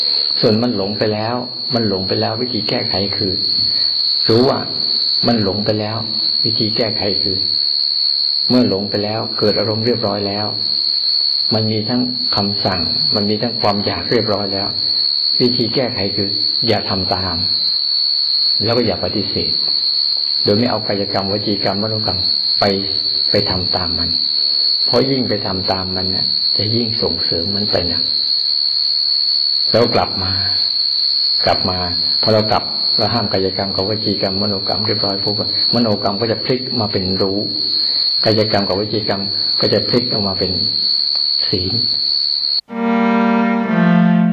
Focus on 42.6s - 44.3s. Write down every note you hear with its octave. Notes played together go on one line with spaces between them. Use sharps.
G3 A#3
F3 A3